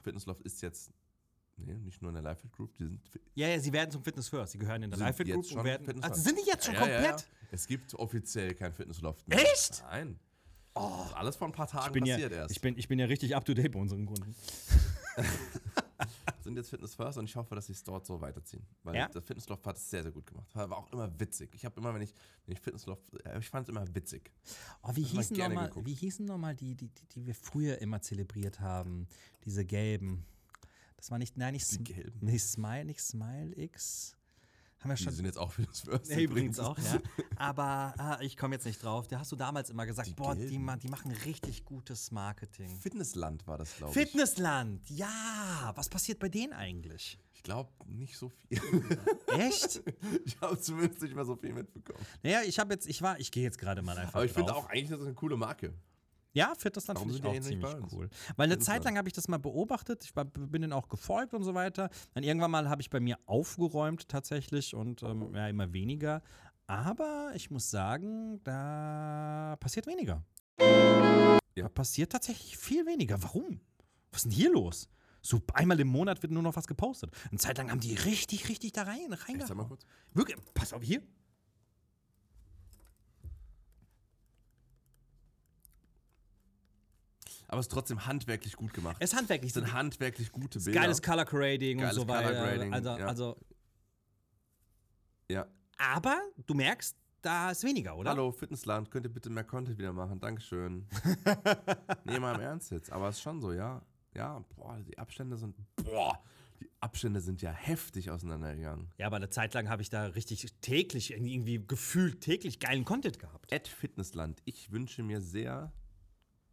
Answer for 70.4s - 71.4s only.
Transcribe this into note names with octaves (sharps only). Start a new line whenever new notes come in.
A#2 G#3 C#4 E4 C5
G#4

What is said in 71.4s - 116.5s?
Ja. Da passiert tatsächlich viel weniger. Warum? Was ist denn hier los? So einmal im Monat wird nur noch was gepostet. Eine Zeit lang haben die richtig, richtig da rein, reingehauen. Wirklich, pass auf, hier. Aber es ist trotzdem handwerklich gut gemacht. Es ist handwerklich. Es sind handwerklich gute Bilder. Geiles Color Grading Geiles und so weiter. Color Grading, also, ja. also, ja. aber du merkst, da ist weniger, oder? Hallo, Fitnessland, könnt ihr bitte mehr Content wieder machen? Dankeschön. nee, mal im Ernst jetzt. Aber es ist schon so, ja. Ja, boah, die Abstände sind. Boah, die Abstände sind ja heftig auseinandergegangen. Ja, aber eine Zeit lang habe ich da richtig täglich, irgendwie gefühlt täglich geilen Content gehabt. At Fitnessland, ich wünsche mir sehr